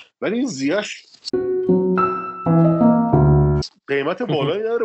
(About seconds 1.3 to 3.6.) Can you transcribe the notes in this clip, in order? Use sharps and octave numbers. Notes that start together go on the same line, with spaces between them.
F#4
F#3
E6
E3
D#5
A#3
D2